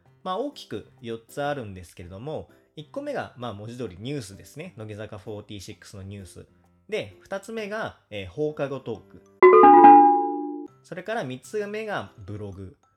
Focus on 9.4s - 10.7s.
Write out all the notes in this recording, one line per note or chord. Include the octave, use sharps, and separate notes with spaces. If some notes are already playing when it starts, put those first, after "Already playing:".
F#4
A4
D4
F4
D4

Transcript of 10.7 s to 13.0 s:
それから3つ目がブログ。